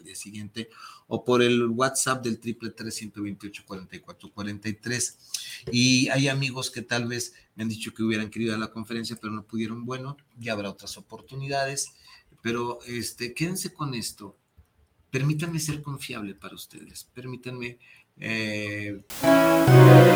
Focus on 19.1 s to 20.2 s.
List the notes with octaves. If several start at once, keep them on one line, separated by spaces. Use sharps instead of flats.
E3 C#4 E4
C3 F#3 D#4 F4 B4 C5 F#5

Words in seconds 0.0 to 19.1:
día siguiente, o por el WhatsApp del triple tres ciento veintiocho cuarenta y cuatro cuarenta y tres. Y hay amigos que tal vez me han dicho que hubieran querido ir a la conferencia, pero no pudieron. Bueno, ya habrá otras oportunidades, pero este, quédense con esto. Permítanme ser confiable para ustedes, permítanme, eh,